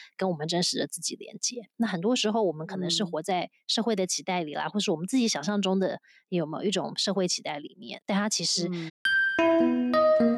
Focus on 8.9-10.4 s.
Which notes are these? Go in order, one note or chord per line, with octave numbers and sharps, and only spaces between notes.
G6
E4
B3
D#5
A#3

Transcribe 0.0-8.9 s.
跟我们真实的自己连接。那很多时候我们可能是活在社会的期待里啦，或是我们自己想象中的有某一种社会期待里面，但它其实